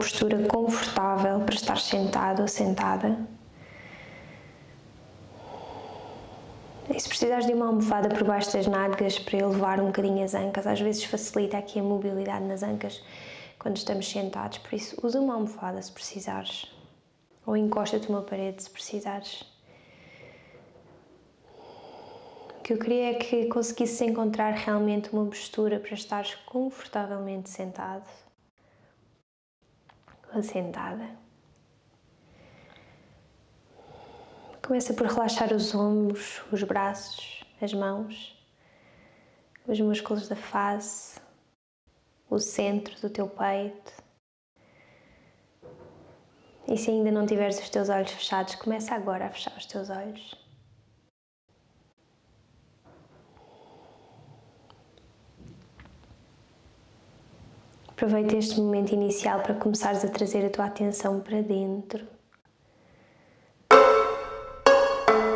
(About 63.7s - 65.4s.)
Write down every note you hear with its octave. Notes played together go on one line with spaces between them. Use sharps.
A4 C5 C#5
C#5
A3